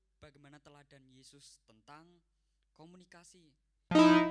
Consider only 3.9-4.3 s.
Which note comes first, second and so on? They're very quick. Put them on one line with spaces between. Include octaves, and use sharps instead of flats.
F3 D#4 E4